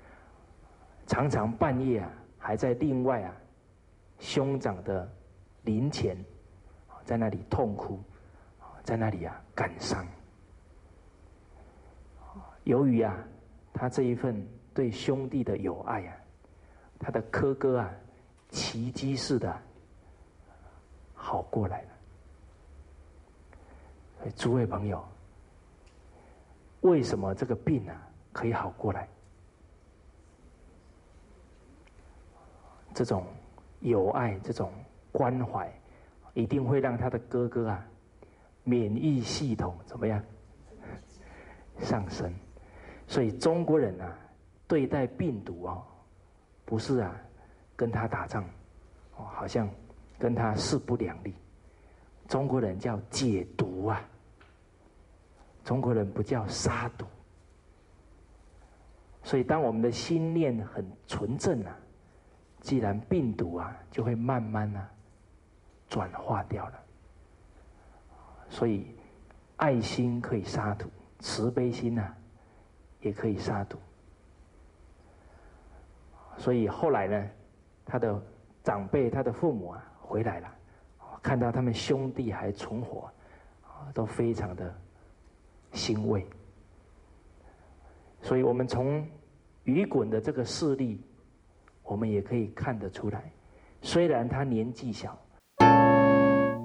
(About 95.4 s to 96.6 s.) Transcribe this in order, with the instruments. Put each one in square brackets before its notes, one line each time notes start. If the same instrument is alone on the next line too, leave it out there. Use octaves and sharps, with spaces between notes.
[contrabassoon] C#2 [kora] A#2 A4 [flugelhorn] C#5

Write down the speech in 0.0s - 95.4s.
常常半夜啊还在另外啊。兄长的灵前，在那里痛哭，在那里啊感伤。由于啊，他这一份对兄弟的友爱啊，他的哥哥啊，奇迹似的好过来了。诸位朋友，为什么这个病啊可以好过来？这种。友爱这种关怀，一定会让他的哥哥啊，免疫系统怎么样上升？所以中国人啊，对待病毒啊，不是啊跟他打仗，哦，好像跟他势不两立。中国人叫解毒啊，中国人不叫杀毒。所以当我们的心念很纯正啊。既然病毒啊，就会慢慢啊转化掉了。所以爱心可以杀毒，慈悲心呐也可以杀毒。所以后来呢，他的长辈、他的父母啊回来了，看到他们兄弟还存活，啊，都非常的欣慰。所以我们从雨滚的这个事例，我们也可以看得出来，虽然他年纪小，